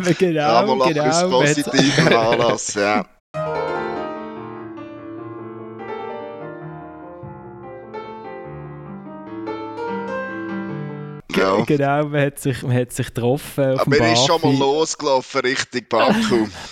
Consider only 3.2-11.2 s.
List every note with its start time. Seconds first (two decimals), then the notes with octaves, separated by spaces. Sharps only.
3.34 D#2 D#5
3.46 A#4
3.55 C4 A4
3.68 F4
3.75 A3 G4
3.96 D#4
4.15 A3
4.36 A#2
4.56 A2
4.77 D4
4.98 A2
5.18 A#2
5.38 A3
5.59 A3
5.79 A#3 G4
5.88 A4
5.98 A#3 G4
6.10 D5
6.20 D4
6.40 D#3 F4
6.61 D#2
6.81 D#3
7.02 F3
7.22 C2
7.43 A#2
7.63 C4 G4
7.83 A3
7.94 A4
8.04 A3
8.24 F3 G4
8.44 D2
8.65 F3
8.86 G3
9.06 D#4
9.27 A2
9.46 D4 A4
9.67 A2
9.77 A#4
9.87 G3
10.07 C4 C5
10.28 A2
10.49 G3
10.69 D3
10.89 D3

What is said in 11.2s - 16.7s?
Ja. Genau, man hat sich, man hat sich getroffen. Aber er ist schon mal losgelaufen Richtung Baku,